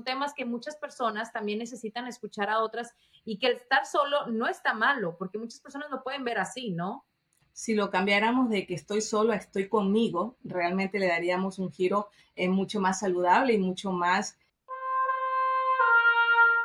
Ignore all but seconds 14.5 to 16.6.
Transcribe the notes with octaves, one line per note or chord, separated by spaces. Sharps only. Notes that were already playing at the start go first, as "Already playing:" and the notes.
C5
C5
A#4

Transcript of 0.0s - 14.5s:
temas que muchas personas también necesitan escuchar a otras y que el estar solo no está malo, porque muchas personas lo pueden ver así, ¿no? si lo cambiáramos de que estoy solo a estoy conmigo, realmente le daríamos un giro eh, mucho más saludable y mucho más